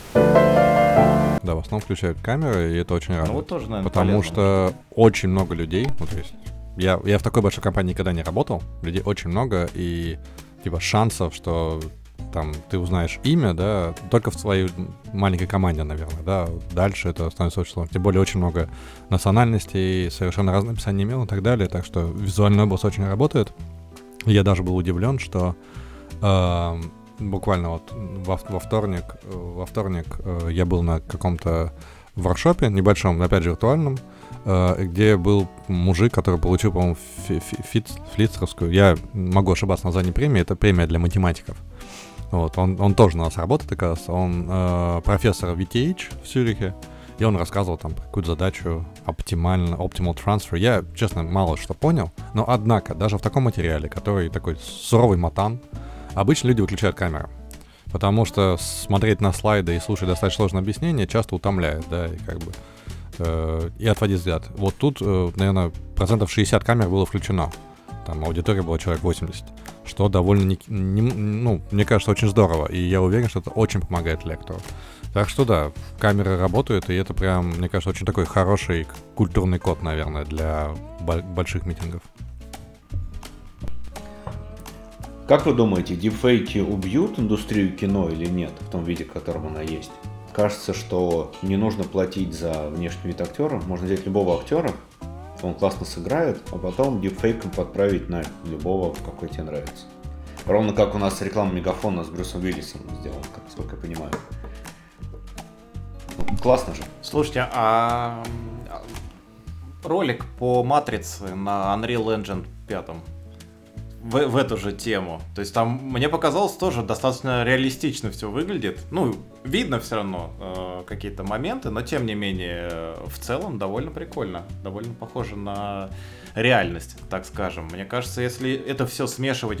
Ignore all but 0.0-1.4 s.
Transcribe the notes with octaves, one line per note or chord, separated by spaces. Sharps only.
D2 D3 F3 B4 D5
C5 E5
D5 F5
D5 F5
D2 D3 F3 E5 G5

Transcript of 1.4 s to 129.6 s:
да, в основном включают камеры, и это очень Ну радует. вот тоже, наверное, Потому полезно. что очень много людей, ну то есть я, я в такой большой компании никогда не работал, людей очень много, и типа шансов, что там ты узнаешь имя, да, только в своей маленькой команде, наверное, да, дальше это становится очень сложно. Тем более очень много национальностей, совершенно разное написание имен и так далее, так что визуальный образ очень работает. Я даже был удивлен, что э, буквально вот во, во вторник, во вторник э, я был на каком-то воркшопе небольшом, опять же виртуальном, э, где был мужик, который получил, по-моему, фи- фи- фиц- флицеровскую, я могу ошибаться название премии, это премия для математиков. Вот, он, он тоже на нас работает, оказывается, он э, профессор VTH в Цюрихе, и он рассказывал там какую-то задачу оптимально, optimal transfer. Я, честно, мало что понял, но однако, даже в таком материале, который такой суровый матан, обычно люди выключают камеру. Потому что смотреть на слайды и слушать достаточно сложное объяснение часто утомляет, да, и как бы э, и отводить взгляд. Вот тут, э, наверное, процентов 60 камер было включено. Там аудитория была человек 80. Что довольно, не, не- ну, мне кажется, очень здорово. И я уверен, что это очень помогает лектору. Так что да, камеры работают, и это прям, мне кажется, очень такой хороший культурный код, наверное, для бо- больших митингов. Как вы думаете, дипфейки убьют индустрию кино или нет, в том виде, в котором она есть? Кажется, что не нужно платить за внешний вид актера, можно взять любого актера, он классно сыграет, а потом дипфейком подправить на любого, какой тебе нравится. Ровно как у нас реклама Мегафона с Брюсом Уиллисом сделана, как, сколько я понимаю. Ну, классно же. Слушайте, а а, ролик по матрице на Unreal Engine 5 в, в эту же тему. То есть там, мне показалось, тоже достаточно реалистично все выглядит. Ну, видно все равно э, какие-то моменты, но тем не менее, э, в целом довольно прикольно. Довольно похоже на реальность, так скажем. Мне кажется, если это все смешивать